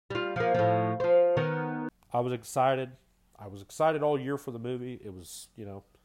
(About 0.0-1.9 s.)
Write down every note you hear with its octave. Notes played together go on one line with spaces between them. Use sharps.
G3 F4
F3 A#3
A2 F3
F3 C5
D#3 B3 A#4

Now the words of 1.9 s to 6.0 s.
I was excited. I was excited all year for the movie. It was, you know,